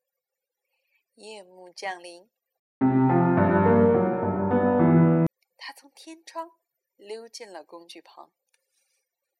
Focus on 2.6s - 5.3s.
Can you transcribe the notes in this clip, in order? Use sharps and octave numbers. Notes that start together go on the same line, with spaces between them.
C3
F3
G2
A#3
F#3
G2
B3
E3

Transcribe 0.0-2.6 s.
夜幕降临，